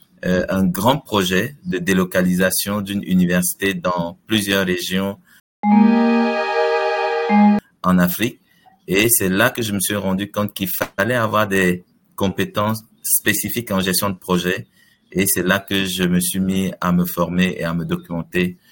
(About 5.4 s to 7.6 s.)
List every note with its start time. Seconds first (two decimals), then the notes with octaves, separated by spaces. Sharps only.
5.63 G#3
5.72 A#3 G4 A#4 D#5 G#5
7.29 G#3